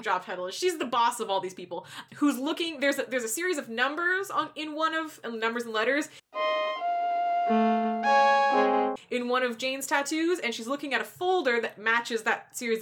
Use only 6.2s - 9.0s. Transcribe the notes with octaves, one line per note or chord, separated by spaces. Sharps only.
D#5 C6
F5
A3
C#5 G#5
G#3 C4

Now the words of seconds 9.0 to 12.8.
in one of Jane's tattoos, and she's looking at a folder that matches that series